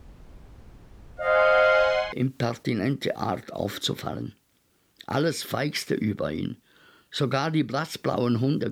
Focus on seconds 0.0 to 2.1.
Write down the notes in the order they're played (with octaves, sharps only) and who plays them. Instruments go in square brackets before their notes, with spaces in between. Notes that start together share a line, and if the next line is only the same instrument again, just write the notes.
[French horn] C5 [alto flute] D#5 [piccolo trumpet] F5 [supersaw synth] F#5 G#5 C6